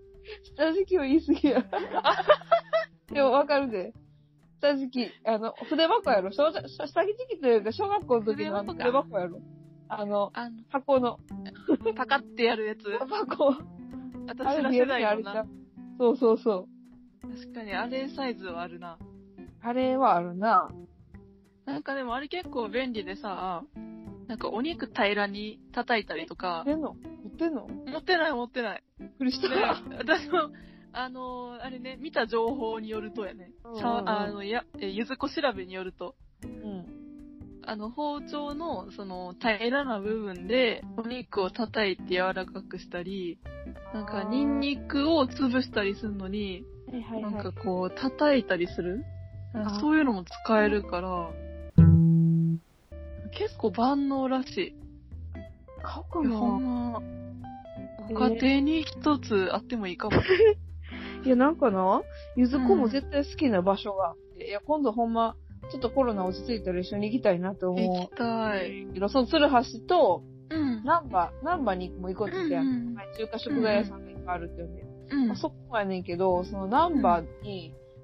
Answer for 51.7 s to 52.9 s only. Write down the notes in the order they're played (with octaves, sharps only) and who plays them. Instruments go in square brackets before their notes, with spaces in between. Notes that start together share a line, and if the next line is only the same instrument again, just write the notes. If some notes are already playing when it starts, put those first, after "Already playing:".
[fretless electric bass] F#2 D3 E3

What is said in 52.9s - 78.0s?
結構万能らしい。かな。んま、ご家庭に一つあってもいいかも。いや、なんかな、ゆずこも絶対好きな場所があって、いや、今度ほんま、ちょっとコロナ落ち着いたら一緒に行きたいなって行思きたい。う。けど、その鶴橋と、うん。ナンバ、ナンバにも行こうって言ってやん。うんはい中華食材屋さんがいっぱいあるって言うんで。うんまあ、そこやねんけど、そのナンバに、